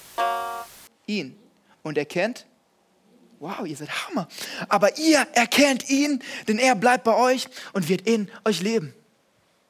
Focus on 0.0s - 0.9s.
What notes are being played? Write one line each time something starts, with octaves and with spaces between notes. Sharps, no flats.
F#3 A#3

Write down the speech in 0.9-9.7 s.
ihn und erkennt wow, ihr seid Hammer. Aber ihr erkennt ihn, denn er bleibt bei euch und wird in euch leben.